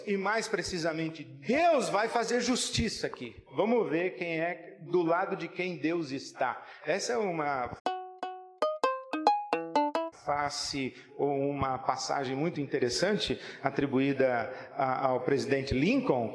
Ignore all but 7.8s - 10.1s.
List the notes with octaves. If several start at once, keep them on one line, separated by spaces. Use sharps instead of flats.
F#4
F#4
D#5
C5
D#4
G#5
E3
D4
E4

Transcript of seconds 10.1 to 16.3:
face ou uma passagem muito interessante atribuída ao presidente Lincoln,